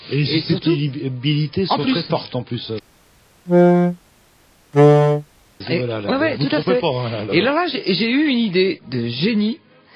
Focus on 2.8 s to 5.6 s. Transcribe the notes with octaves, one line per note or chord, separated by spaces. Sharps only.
F3
D3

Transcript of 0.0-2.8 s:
Et les En sont très fortes en plus.